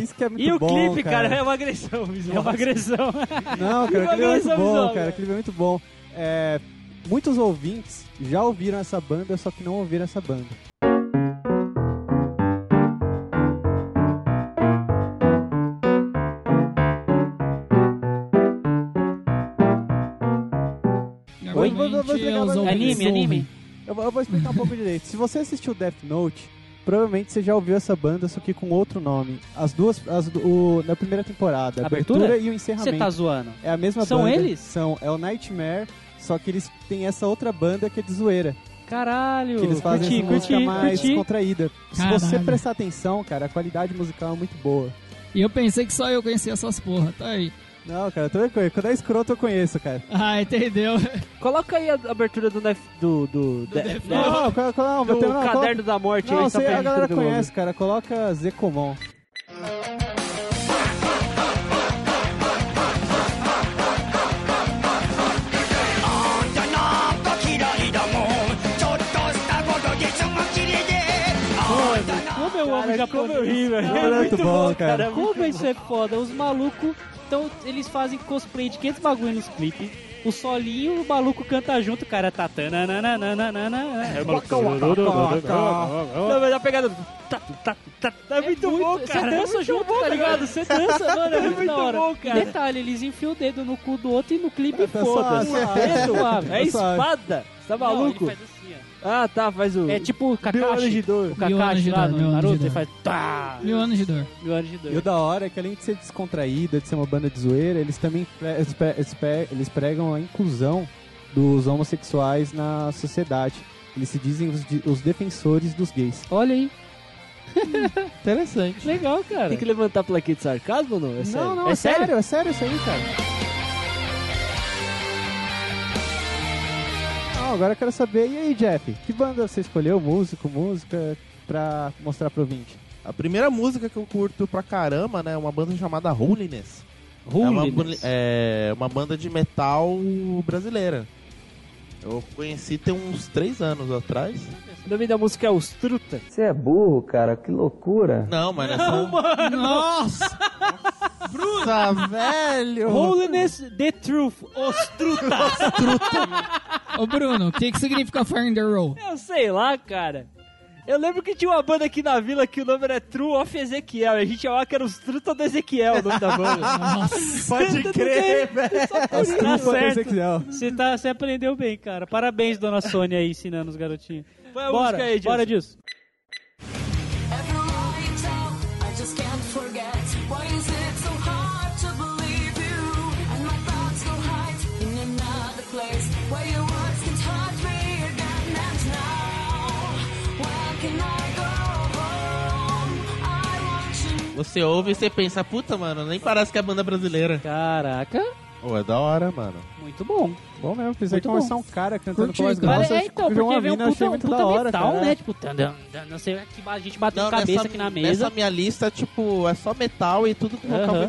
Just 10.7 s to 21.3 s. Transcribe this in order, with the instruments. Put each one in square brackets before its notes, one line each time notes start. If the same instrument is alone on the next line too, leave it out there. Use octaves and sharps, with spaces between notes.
[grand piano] A#3 C#4 F#4 A#4
C#3
F#3 B3
E1
E2 C#3
G2
D3 G3 A#3
F#1
E2 D3
F#1
F#2 D3
B1
A#2 A#3 E4
G1
F#2 E3 B3
D3
F#3 B3
D2
C#3 E3 A#3
D2
D3 F#3 C#4
C#2
B2 G3 B3 F#4
B2
G3 B3 E4 G4
D3
F#3 C#4
B1
A#2 G3 A#3 E4
B1
B2 A#3
C#2
B2 G3